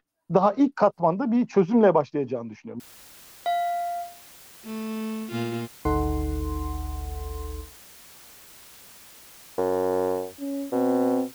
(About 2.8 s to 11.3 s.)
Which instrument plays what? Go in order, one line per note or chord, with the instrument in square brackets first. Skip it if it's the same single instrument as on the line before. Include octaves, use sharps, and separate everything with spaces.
[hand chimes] F5
[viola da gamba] A3
A#2 F4
[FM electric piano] G#1 D2 D#4 A4 F#5 C6
[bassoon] F#2
[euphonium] C#4
[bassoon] B2 [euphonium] C4